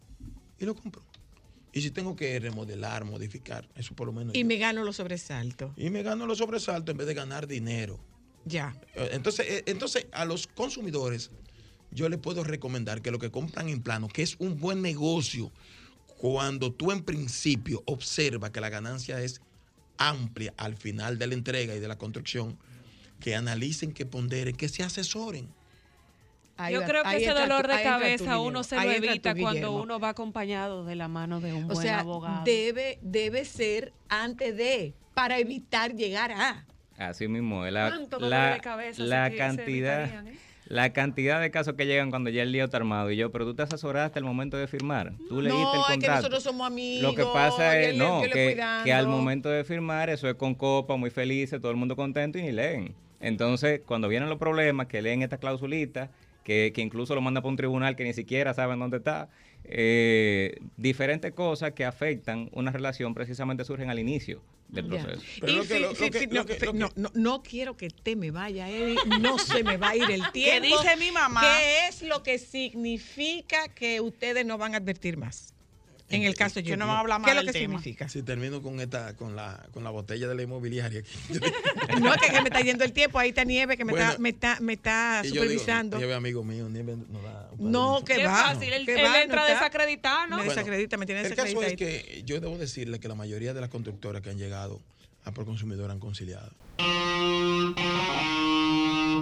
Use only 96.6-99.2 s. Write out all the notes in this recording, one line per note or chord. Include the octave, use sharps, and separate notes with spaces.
F3
F3
F#3
C#3
D#3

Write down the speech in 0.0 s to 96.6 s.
Y lo compro. Y si tengo que remodelar, modificar, eso por lo menos. Y yo- me gano los sobresaltos. y me gano los sobresaltos en vez de ganar dinero. Ya. Eh, Entonces, eh, entonces, a los consumidores, yo les puedo recomendar que lo que compran en plano, que es un buen negocio, cuando tú en principio observas que la ganancia es amplia al final de la entrega y de la construcción, que analicen, que ponderen, que se asesoren. Ahí Yo va- creo que ese entra dolor de cabeza uno se lo evita cuando uno va acompañado de la mano de un O buen sea, abogado. debe, debe ser antes de, para evitar llegar a. Así mismo, es la, ¿Cuánto dolor la, de cabeza la cantidad, evitarían, eh? La cantidad de casos que llegan cuando ya el lío está armado y yo, pero tú te asesoraste al momento de firmar, tú leíste no, el es que contrato. nosotros somos amigos. Lo que pasa es no, que, que al momento de firmar eso es con copa, muy felices, todo el mundo contento y ni leen. Entonces, cuando vienen los problemas, que leen esta clausulita, que, que incluso lo manda para un tribunal que ni siquiera saben dónde está, eh, diferentes cosas que afectan una relación precisamente surgen al inicio del proceso. No, quiero que te me vaya, Eddie. No se me va a ir el tiempo. dice mi mamá? ¿Qué es lo que significa que ustedes no van a advertir más? En el caso de Que no Jet van a Blue. hablar más ¿Qué es lo del que tema. significa? Si termino con esta, con la, con la botella de la inmobiliaria. No es que, que me está yendo el tiempo. Ahí está Nieve que me, Bueno, está, me está, me está Y yo digo, supervisando. Nieve, amigo mío, Nieve no da no, que Qué va. fácil, él- que él va, entra no desacreditado, ¿no? Me Bueno, desacredita, me tiene El caso es que yo debo decirle que la mayoría de las constructoras que han llegado a Proconsumidor han conciliado.